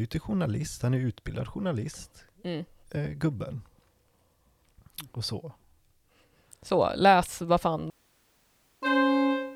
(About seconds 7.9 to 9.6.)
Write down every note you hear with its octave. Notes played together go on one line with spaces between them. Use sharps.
C#4 C5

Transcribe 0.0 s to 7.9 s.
ju till journalist, han är utbildad journalist, Mm. Eh, gubben. Och så. Så, läs vad fan